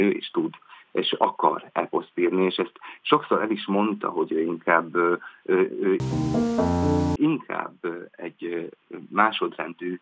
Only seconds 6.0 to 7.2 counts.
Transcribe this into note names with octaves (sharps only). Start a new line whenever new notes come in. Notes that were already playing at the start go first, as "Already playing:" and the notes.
Already playing: C2
D#2
A#3
F2
D3